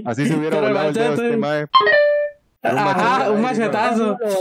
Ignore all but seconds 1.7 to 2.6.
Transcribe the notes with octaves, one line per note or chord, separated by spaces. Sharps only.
C6
G#4
D#5
D5